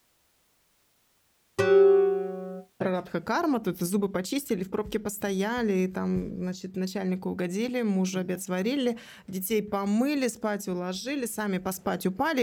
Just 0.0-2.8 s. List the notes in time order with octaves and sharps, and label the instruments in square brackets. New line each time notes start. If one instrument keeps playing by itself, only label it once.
[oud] F#3 G4